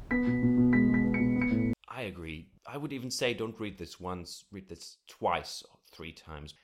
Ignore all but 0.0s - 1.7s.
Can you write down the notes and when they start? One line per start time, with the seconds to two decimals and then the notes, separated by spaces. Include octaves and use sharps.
0.11 B3 B6
0.27 B2
0.43 B2
0.57 B2
0.73 G#3 B6
0.89 G#3
0.94 B6
1.04 B3
1.14 C#7
1.20 B2
1.36 B3
1.42 C#7
1.51 A2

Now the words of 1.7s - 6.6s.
I agree. I would even say don't read this once, read this twice or three times.